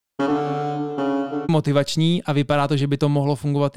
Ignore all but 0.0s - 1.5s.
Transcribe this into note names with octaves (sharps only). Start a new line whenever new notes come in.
C#3
D3
C#3
D3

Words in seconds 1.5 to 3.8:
motivační a vypadá to, že by to mohlo fungovat